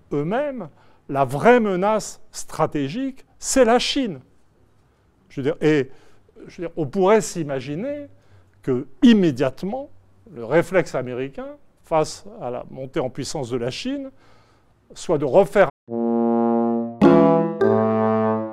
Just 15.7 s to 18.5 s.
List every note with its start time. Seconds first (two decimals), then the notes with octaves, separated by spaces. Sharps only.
15.90 A#2
17.02 E3 G#3 C#4 F4
17.61 A2 G4